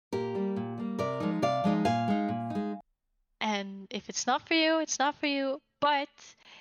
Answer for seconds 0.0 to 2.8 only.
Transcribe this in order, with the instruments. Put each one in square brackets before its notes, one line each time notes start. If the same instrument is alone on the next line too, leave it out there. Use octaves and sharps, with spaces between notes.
[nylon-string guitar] A#2 G4 A#4
G3 A#3
A#2
G3 A#3
C3 A#4 D5
F3 G#3 D#4
C3 D5 F5
F3 G#3 D#4
A#2 F5 G#5
G#3 D#4
A#2
G#3 D#4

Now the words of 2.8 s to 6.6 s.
and if it's not for you, it's not for you. But